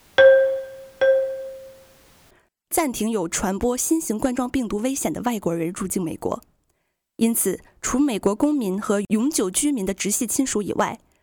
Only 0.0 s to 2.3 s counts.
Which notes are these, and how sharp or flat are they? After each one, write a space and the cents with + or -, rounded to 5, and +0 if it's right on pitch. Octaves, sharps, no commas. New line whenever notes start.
C5 +35
C5 +30